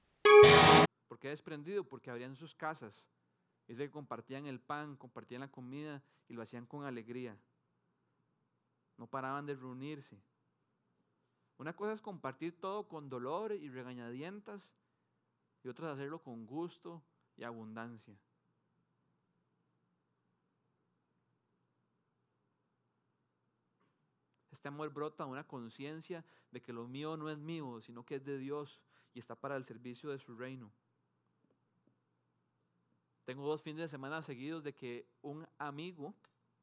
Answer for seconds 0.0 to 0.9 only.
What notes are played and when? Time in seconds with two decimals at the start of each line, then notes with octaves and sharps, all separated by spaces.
0.25 G#4 C#6 D7
0.43 E2 D#3